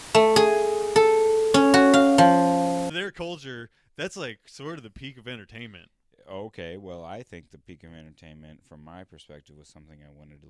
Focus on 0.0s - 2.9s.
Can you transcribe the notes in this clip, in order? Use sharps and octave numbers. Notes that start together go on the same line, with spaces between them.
A3
G#4
A4
C#4
F#4
F5
F3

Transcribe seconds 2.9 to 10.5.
their culture, that's like sort of the peak of entertainment. Okay. Well, I think the peak of entertainment, from my perspective, was something I wanted a